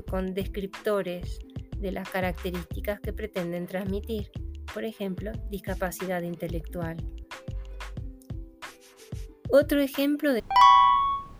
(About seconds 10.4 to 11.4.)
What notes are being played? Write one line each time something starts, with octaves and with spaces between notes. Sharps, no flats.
G5
B5
C#6